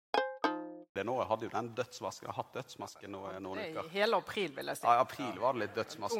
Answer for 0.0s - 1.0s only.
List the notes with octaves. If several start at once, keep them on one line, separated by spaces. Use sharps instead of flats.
C5 G#5
F3 D#4